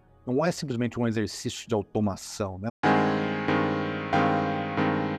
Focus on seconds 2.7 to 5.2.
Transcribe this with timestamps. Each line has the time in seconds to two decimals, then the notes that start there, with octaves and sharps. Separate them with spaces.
2.83 G2 D#3 G#3 C4 F#5 G#5
3.48 G2 D#3 G#3 C4
4.13 G2 D#3 G#3 C4 F5 G5
4.77 G2 D#3 G#3 C4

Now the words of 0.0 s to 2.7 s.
não é simplesmente um exercício de automação, né?